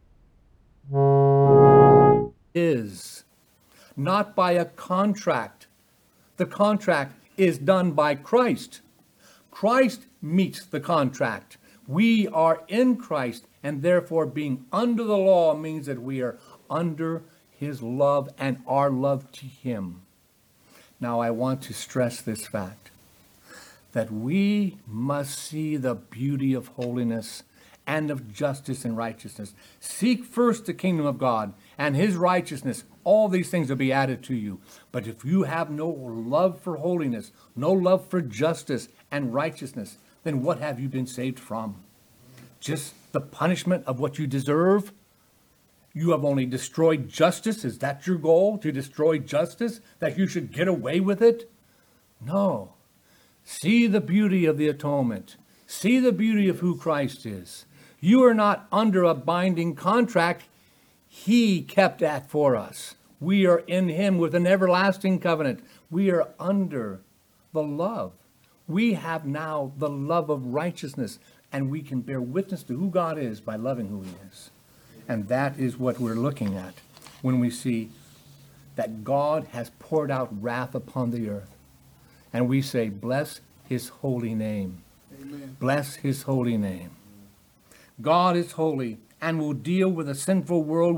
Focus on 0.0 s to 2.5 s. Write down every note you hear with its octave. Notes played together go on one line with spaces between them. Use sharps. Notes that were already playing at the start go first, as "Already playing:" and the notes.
C#3
A#1 B2 G#4